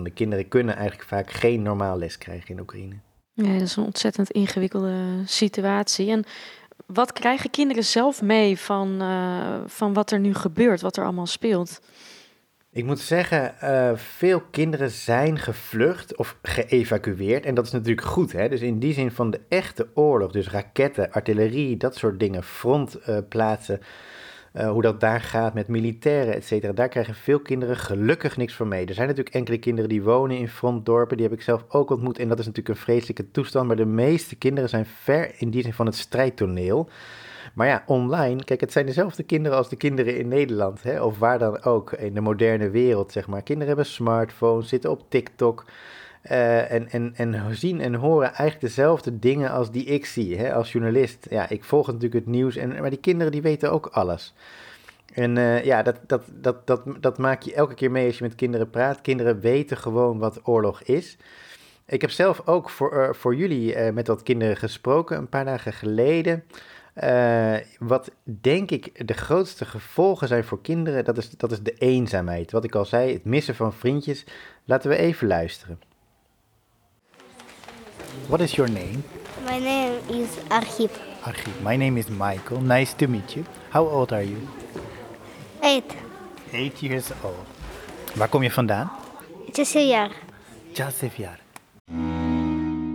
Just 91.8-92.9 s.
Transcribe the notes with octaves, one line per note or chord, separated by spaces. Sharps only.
E2 D#4